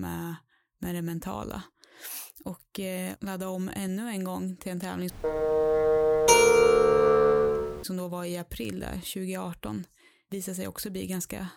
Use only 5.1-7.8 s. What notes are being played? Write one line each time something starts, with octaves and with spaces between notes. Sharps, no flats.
D#3
D2 A#4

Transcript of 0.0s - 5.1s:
med, med det mentala. Och eh, ladda om ännu en gång till en tävling